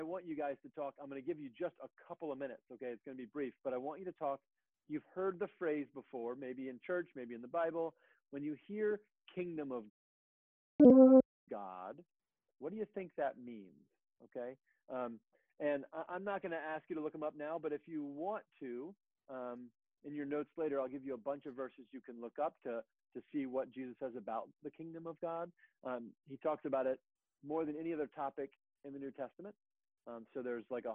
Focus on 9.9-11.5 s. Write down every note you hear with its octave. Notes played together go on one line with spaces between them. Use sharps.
D4
B3
C4